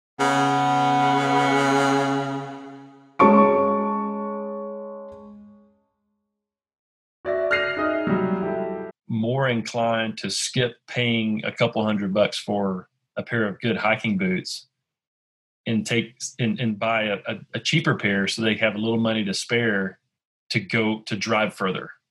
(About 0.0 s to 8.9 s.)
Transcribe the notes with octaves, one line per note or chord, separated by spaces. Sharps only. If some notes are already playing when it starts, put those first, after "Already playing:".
C#3 B3
G#3 C#4 A5 C#6 D7
F#4 D5 E5 A#6
F6 F#6 A#6 C7 D#7 F7
D#4 G#4 D#5 E5
F#3 G3
E4 G4 A4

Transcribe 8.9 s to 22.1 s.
more inclined to skip paying a couple hundred bucks for a pair of good hiking boots and take and, and buy a, a, cheaper pair so they have a little money to spare to go to drive further